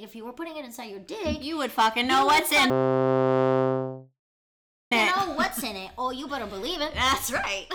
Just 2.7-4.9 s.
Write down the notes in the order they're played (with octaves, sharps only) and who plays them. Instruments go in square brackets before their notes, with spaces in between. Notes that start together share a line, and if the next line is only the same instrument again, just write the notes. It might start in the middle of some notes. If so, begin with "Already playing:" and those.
Already playing: [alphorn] C3